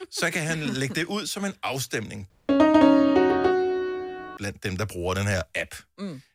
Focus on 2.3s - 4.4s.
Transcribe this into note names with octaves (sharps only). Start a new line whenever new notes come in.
C#4
D#4
D#4
C#4
F#4
F#4
F#4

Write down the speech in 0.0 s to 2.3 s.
så kan han lægge det ud som en afstemning